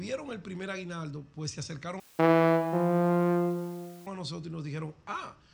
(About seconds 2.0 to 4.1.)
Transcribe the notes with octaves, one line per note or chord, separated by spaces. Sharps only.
E3
F3